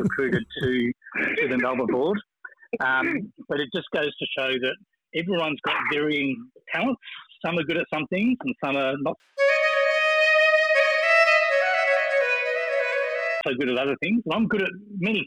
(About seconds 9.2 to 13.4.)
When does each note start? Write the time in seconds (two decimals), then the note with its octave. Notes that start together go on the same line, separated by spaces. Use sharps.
9.38 C#5
9.49 D#5
9.62 D#5
9.73 C#5
9.85 D#5
10.74 C#5
10.80 D#5
11.03 E5
11.26 D#5
11.49 C#5
11.61 F#5
11.74 E5
11.86 C#5
11.97 D#5
12.09 C#5
12.21 B4
12.45 D#5
12.56 E5
12.68 C#5
12.80 B4
12.92 C#5
13.03 D#5
13.15 E5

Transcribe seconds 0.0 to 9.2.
recruited to, to the Melba board. Um, but it just goes to show that everyone's got varying talents. Some are good at some things and some are not